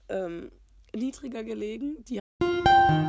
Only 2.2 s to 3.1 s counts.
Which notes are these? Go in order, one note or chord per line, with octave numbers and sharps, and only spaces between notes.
F4
G5
D#3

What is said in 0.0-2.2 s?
ähm, niedriger gelegen. Die